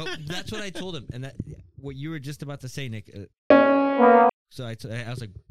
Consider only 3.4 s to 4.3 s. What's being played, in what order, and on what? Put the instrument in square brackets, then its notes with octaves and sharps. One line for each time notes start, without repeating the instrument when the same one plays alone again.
[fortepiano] C#4
[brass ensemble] A#3 B3